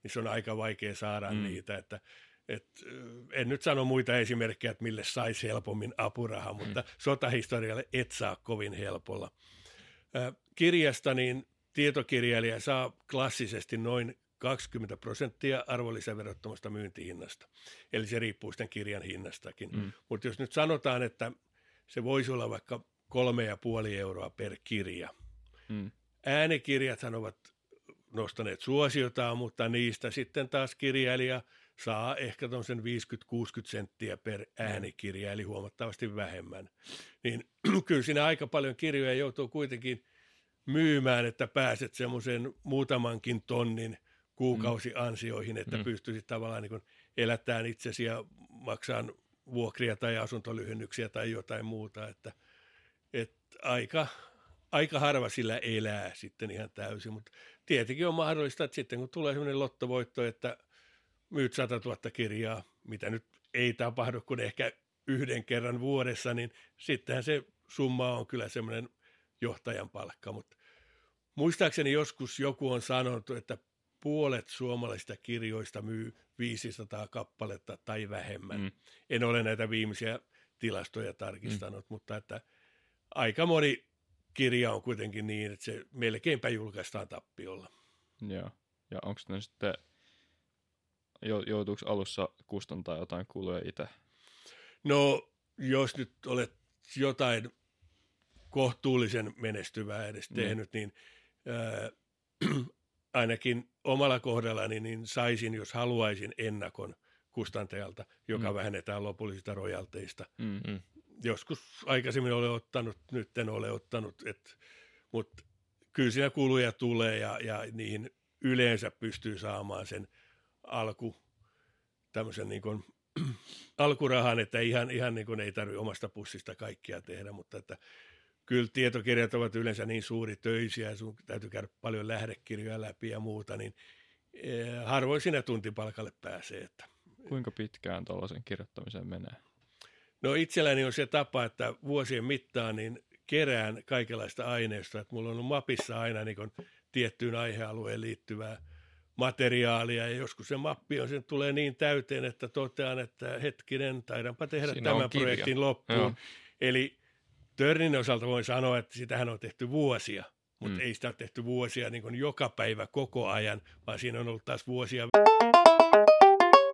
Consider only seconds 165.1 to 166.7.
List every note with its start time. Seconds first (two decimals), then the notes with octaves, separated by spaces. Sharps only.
165.14 G#3
165.26 A4
165.40 A#3
165.54 F4
165.66 E4
165.80 E4
165.93 G#3
166.08 D#5
166.21 G4
166.40 F4
166.53 C#5